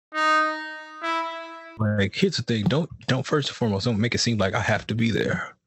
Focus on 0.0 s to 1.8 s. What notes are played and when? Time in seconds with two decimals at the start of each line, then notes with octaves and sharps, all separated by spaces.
0.13 D#4
1.03 E4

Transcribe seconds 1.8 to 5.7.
Like here's the thing. Don't don't first and foremost don't make it seem like I have to be there.